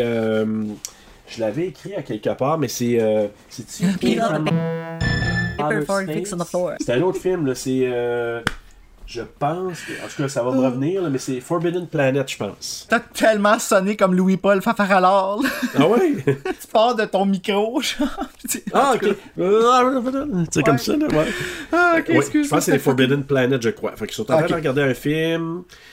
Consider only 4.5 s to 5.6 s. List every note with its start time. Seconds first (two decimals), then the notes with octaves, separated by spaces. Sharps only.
4.51 E3
5.01 D1 A#1 G2 A6
5.21 D#1 A2 F3